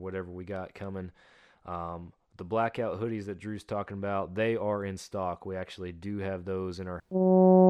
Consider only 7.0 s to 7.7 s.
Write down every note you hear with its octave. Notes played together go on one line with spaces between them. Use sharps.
F#3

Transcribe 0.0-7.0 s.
whatever we got coming. Um, the blackout hoodies that Drew's talking about, they are in stock. We actually do have those in our